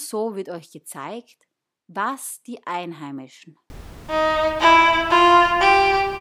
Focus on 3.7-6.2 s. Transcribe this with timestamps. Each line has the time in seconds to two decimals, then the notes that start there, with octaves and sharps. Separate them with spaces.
4.10 D#4
4.60 E4
5.10 F4
5.61 G4